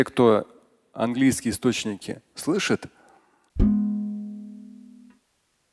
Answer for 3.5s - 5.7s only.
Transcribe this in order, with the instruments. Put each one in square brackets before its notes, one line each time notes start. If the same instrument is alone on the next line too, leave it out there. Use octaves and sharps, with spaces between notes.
[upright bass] G#3 B3